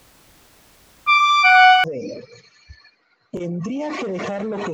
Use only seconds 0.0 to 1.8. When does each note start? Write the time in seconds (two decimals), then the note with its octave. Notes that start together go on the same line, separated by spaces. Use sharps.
1.08 D6
1.44 F#5